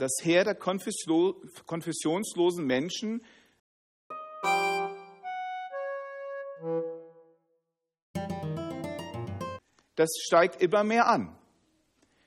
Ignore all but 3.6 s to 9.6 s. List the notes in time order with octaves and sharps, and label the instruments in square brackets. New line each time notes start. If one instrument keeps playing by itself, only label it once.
[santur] D#5
[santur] F3 G3 D6 [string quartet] G5
[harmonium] F#5
C#5
E3
[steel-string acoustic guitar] G3
G3
D#3
E4
C4
D4
A#5
A#2
G2
C5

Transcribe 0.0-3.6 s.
Das Heer der konfessionslosen Menschen,